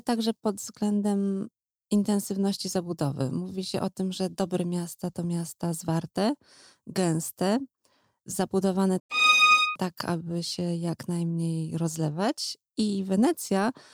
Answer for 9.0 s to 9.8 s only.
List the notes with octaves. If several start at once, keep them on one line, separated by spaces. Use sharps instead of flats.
D#6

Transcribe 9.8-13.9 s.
tak, aby się jak najmniej rozlewać. I Wenecja